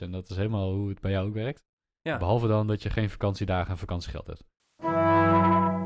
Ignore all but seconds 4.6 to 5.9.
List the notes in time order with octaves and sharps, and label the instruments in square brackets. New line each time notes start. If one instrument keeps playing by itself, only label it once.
[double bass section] G2 E3 F#3 [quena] E4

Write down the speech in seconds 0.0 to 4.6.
En dat is helemaal hoe het bij jou ook werkt. Ja. Behalve dan dat je geen vakantiedagen en vakantiegeld hebt.